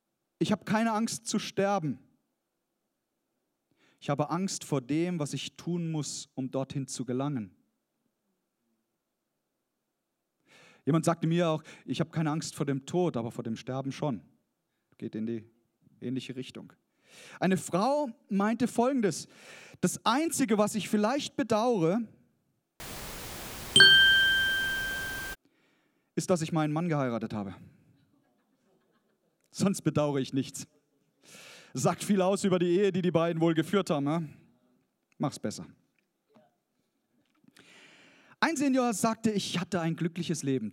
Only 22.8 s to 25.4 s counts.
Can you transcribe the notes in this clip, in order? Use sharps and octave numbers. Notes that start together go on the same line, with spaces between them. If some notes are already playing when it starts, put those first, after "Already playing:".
G6 G7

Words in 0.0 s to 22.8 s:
ich habe keine Angst zu sterben. Ich habe Angst vor dem, was ich tun muss, um dorthin zu gelangen. Jemand sagte mir auch, ich habe keine Angst vor dem Tod, aber vor dem Sterben schon. Geht in die ähnliche Richtung. Eine Frau meinte folgendes: Das Einzige, was ich vielleicht bedauere,